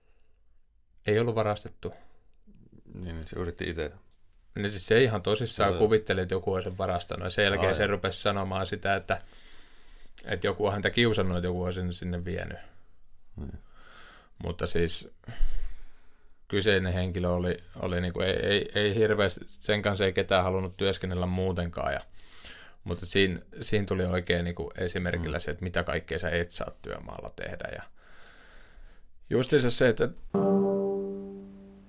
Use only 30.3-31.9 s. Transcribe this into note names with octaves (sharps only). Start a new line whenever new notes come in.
G3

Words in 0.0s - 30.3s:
Ei ollut varastettu. Niin, niin se yritti itse. Niin siis se ihan tosissaan kuvitteli, että joku sen varastanut. Ja sen jälkeen Ai. se rupesi sanomaan sitä, että, että joku on häntä kiusannut, että joku on sinne, sinne vienyt. Hmm. Mutta siis kyseinen henkilö oli, oli niin kuin, ei, ei, ei hirveästi, sen kanssa ei ketään halunnut työskennellä muutenkaan. Ja, mutta siinä, siinä tuli oikein niin kuin esimerkillä se, että mitä kaikkea sä et saa työmaalla tehdä. Ja justiinsa se, että